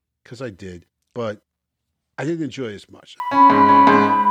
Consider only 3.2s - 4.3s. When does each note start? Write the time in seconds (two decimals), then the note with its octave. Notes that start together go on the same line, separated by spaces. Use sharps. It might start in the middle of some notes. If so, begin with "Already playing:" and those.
Already playing: B5
3.31 C#4
3.50 G#2
3.69 C#4
3.87 G#2